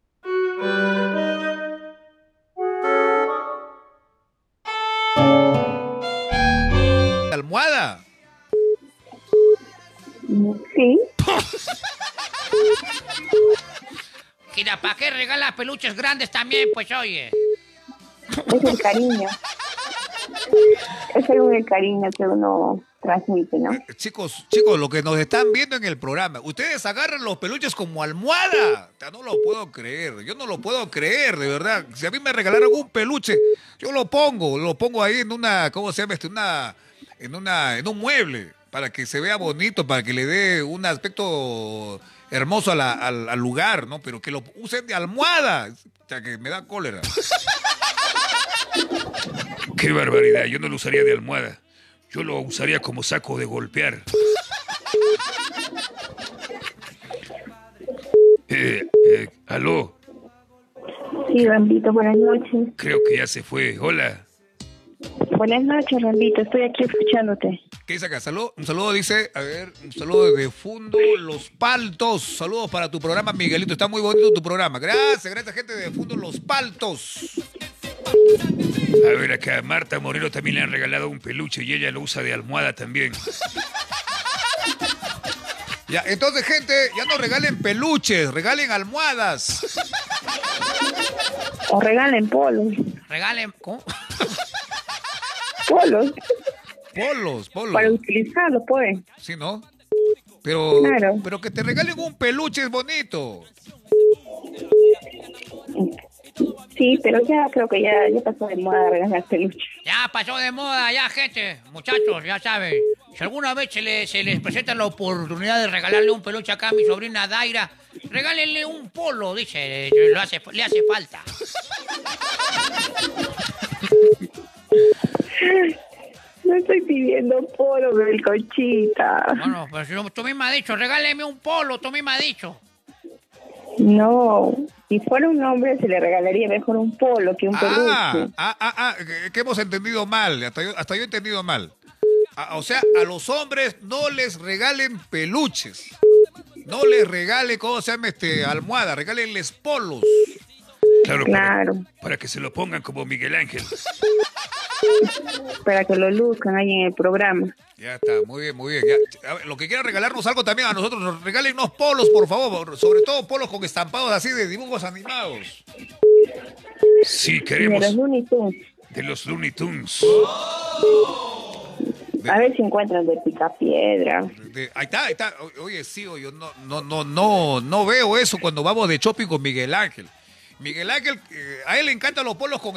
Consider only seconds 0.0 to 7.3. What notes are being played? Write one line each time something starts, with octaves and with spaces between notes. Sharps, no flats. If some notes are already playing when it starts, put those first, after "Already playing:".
F#4
G3 B4
D#4 D#5
F#4 G#4 F#5
C#4 A4
D#4 E6
D5 C#6 D#6
A4
C#3 D5
B3
F5
D#1 G5 G#5
F#2 C5 D5